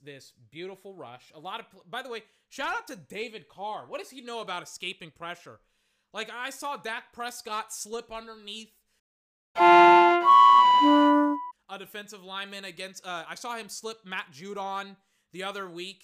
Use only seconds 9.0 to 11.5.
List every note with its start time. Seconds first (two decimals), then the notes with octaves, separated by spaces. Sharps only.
9.59 F4 A5
10.25 B5 C#6
10.81 D4